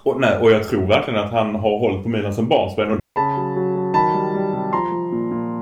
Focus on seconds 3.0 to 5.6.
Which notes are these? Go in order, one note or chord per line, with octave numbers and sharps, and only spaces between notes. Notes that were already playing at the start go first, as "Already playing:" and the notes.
C#3 A5 B5
F#3
F#3
F#3
D#3 A5 B5
G3
G3
C3
F3 A#5 C6
F3
A#2
A#2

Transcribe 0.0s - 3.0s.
och, nej, och jag tror verkligen att han har hållit på Milan som barnsben och